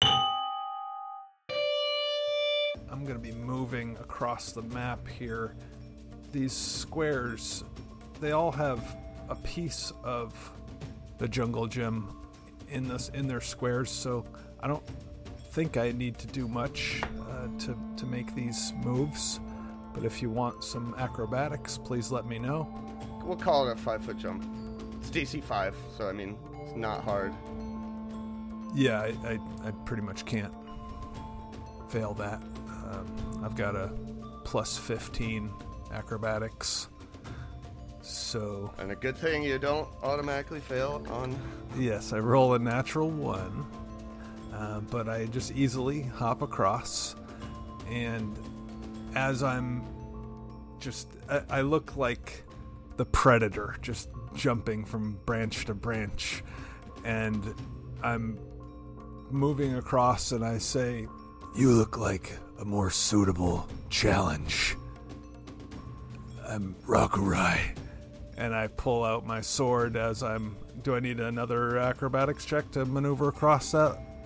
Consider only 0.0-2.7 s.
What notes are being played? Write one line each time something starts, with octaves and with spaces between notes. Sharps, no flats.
G5 G#5 D#6 F#7
C5 D5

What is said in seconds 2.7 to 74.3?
I'm going to be moving across the map here. These squares, they all have a piece of the jungle gym in this in their squares, so I don't think I need to do much uh, to to make these moves. But if you want some acrobatics, please let me know. We'll call it a five foot jump. It's DC five, so I mean not hard. Yeah, I, I, I pretty much can't fail that. Um, I've got a plus 15 acrobatics. So, And a good thing you don't automatically fail on. yes, I roll a natural one, uh, but I just easily hop across. And as I'm just, I, I look like the predator, just jumping from branch to branch. And I'm moving across and I say, You look like a more suitable challenge. I'm Rakurai. And I pull out my sword as I'm. Do I need another acrobatics check to maneuver across that